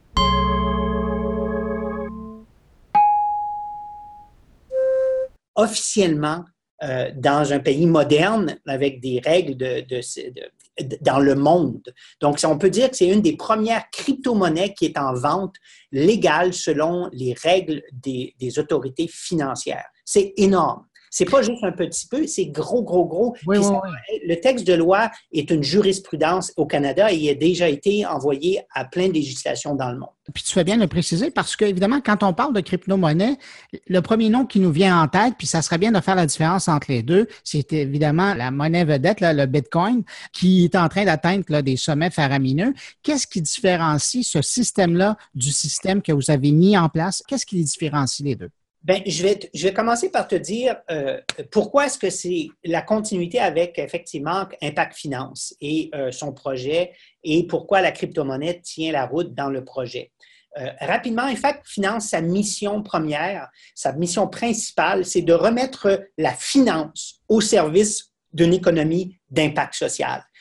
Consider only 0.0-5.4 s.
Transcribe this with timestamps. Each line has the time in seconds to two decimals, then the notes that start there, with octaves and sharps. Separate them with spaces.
0.17 C2 F#3 A3 G#4 C#5 C6
2.95 G#5
4.72 C5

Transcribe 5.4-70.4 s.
officiellement dans un pays moderne avec des règles de, dans le monde. Donc, on peut dire que c'est une des premières crypto-monnaies qui est en vente légale selon les règles des, des autorités financières. C'est énorme. C'est pas juste un petit peu, c'est gros, gros, gros. Le texte de loi est une jurisprudence au Canada et il a déjà été envoyé à plein de législations dans le monde. Puis tu fais bien de le préciser parce que, évidemment, quand on parle de crypto-monnaie, le premier nom qui nous vient en tête, puis ça serait bien de faire la différence entre les deux, c'est évidemment la monnaie vedette, le Bitcoin, qui est en train d'atteindre des sommets faramineux. Qu'est-ce qui différencie ce système-là du système que vous avez mis en place? Qu'est-ce qui les différencie les deux? Ben, je vais, je vais commencer par te dire euh, pourquoi est-ce que c'est la continuité avec effectivement Impact Finance et euh, son projet et pourquoi la crypto-monnaie tient la route dans le projet. Euh, rapidement, Impact Finance, sa mission première, sa mission principale, c'est de remettre la finance au service d'une économie d'impact social,